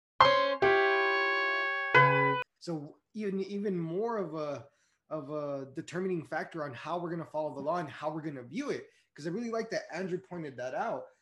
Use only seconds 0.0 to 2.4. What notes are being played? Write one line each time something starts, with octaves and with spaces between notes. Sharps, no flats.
C#4 C5 C6
E4 F4 G4 C#5
C#3 B4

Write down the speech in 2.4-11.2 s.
So even even more of a of a determining factor on how we're going to follow the law and how we're going to view it. Because I really like that Andrew pointed that out.